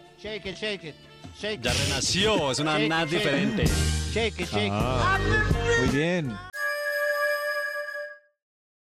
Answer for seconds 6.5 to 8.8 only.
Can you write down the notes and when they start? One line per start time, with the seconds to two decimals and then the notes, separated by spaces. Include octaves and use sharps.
6.55 D5 G#6